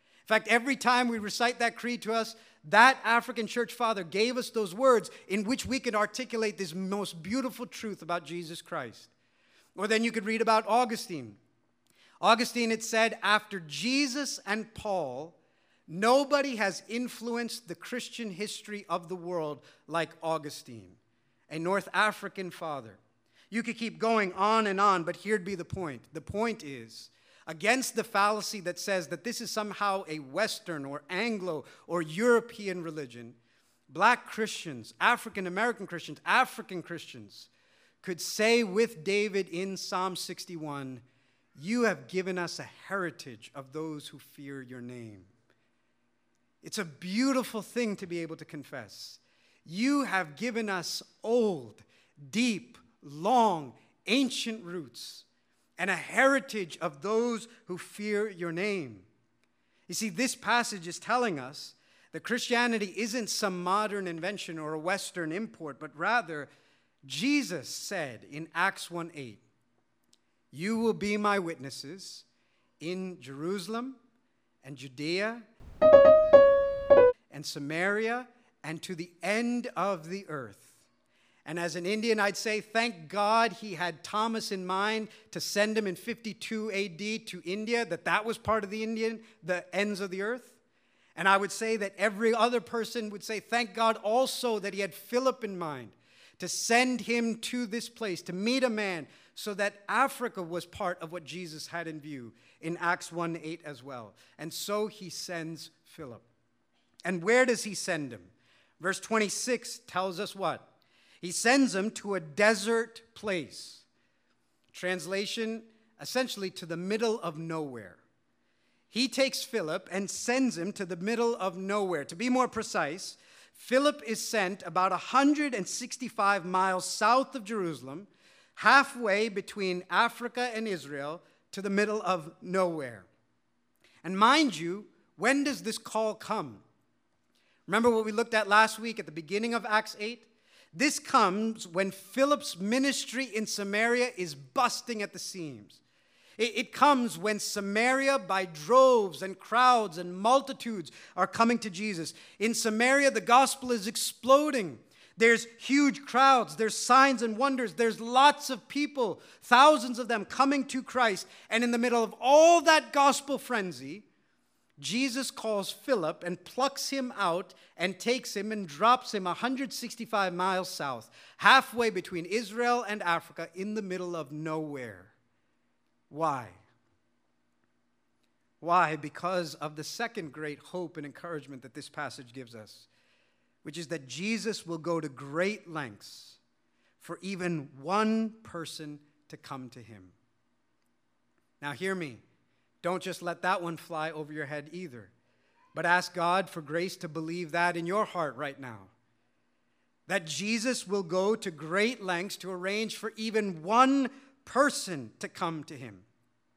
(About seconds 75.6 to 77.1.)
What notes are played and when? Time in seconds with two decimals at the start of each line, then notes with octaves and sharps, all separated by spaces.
75.82 D#5
75.93 C#5
76.05 D#5
76.33 C#5
76.90 C#5
76.97 B4